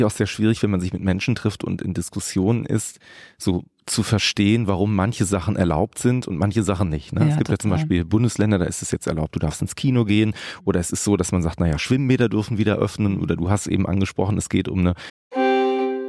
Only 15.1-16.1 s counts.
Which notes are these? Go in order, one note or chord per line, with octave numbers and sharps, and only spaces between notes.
C4 G4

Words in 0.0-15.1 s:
auch sehr schwierig, wenn man sich mit Menschen trifft und in Diskussionen ist, so zu verstehen, warum manche Sachen erlaubt sind und manche Sachen nicht. Ne? Ja, es gibt total. ja zum Beispiel Bundesländer, da ist es jetzt erlaubt, du darfst ins Kino gehen oder es ist so, dass man sagt, naja, Schwimmbäder dürfen wieder öffnen oder du hast eben angesprochen, es geht um eine